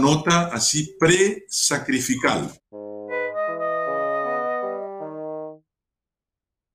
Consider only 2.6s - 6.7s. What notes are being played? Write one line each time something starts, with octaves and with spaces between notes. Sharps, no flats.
G#2
G#3 B4
D#5
E3
D#5
C#3
B3
G3
D#3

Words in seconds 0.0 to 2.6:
nota así pre-sacrificial,